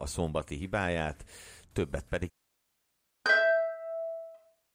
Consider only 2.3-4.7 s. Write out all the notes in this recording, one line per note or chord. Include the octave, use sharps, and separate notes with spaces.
E5 G6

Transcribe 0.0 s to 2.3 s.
a szombati hibáját. Többet pedig